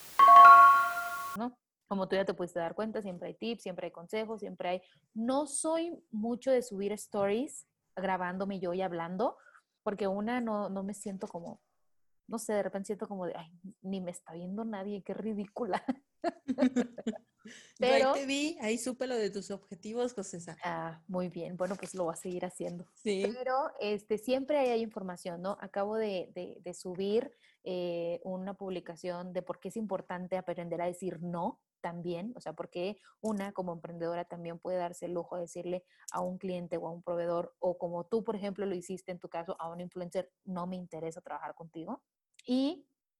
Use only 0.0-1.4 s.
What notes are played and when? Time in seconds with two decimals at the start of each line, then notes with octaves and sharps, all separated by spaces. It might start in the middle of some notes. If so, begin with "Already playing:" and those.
0.19 C#6
0.28 F5
0.36 C#6
0.45 F6